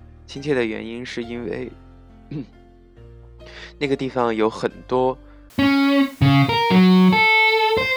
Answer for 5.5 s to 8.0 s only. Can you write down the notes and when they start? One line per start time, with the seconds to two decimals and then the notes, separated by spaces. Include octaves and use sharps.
5.59 C#4
6.22 C#3
6.49 A#4
6.70 F#3
7.13 A4
7.77 C5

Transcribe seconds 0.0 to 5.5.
亲切的原因是因为那个地方有很多